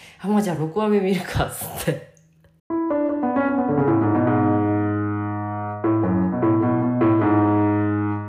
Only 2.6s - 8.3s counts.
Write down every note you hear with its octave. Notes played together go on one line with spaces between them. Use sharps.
E4
D4
D4
B3
C#4
C#4
B3
D3
C#3
A2
G#2
B2
G#2
A2
F#2
B2
A2
B2
B2
A2
G#2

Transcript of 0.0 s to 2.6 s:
あまあじゃあ6話目見るかっつって。